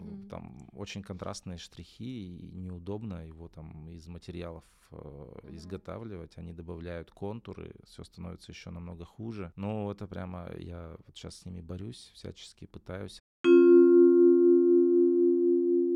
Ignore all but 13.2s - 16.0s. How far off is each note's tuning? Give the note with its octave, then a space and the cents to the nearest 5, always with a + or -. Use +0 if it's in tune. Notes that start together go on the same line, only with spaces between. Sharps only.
C4 +45 F4 +0